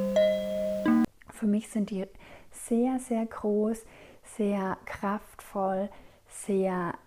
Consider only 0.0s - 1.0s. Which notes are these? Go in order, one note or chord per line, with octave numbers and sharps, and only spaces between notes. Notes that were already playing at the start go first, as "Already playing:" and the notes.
Already playing: G3 C5
D#5
A#3 D#4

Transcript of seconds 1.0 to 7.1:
Für mich sind die sehr, sehr groß, sehr kraftvoll, sehr,